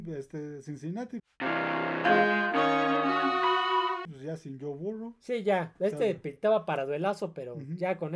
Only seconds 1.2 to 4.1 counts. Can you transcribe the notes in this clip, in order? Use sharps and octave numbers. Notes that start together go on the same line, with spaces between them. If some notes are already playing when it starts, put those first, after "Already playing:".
C3 E3 F5
G#3 F4 G6
D#3 C#4 C#5 D#6
F#4
B5